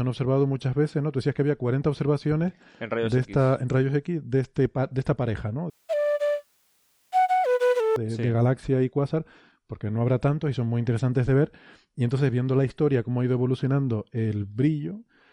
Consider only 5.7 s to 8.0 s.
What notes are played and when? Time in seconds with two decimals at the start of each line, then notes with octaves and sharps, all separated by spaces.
5.89 E5
5.93 D5
6.20 D5
7.13 F#5
7.29 F#5
7.45 B4
7.60 B4
7.75 B4
7.80 A4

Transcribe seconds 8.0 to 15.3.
De, Sí. de galaxia y cuásar, porque no habrá tantos y son muy interesantes de ver. Y entonces, viendo la historia, cómo ha ido evolucionando el brillo,